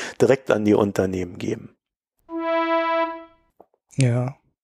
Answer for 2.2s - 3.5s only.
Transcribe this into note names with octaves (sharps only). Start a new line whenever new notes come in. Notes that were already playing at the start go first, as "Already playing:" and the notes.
E4